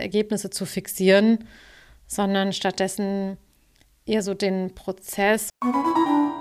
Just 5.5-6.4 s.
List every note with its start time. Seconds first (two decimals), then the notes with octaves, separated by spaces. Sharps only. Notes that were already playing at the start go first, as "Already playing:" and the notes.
5.62 B3 C#6
5.73 C#4 B5
5.84 E4 B5
5.95 E4 A#5
6.06 D4 G5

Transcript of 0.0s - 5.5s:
Ergebnisse zu fixieren, sondern stattdessen eher so den Prozess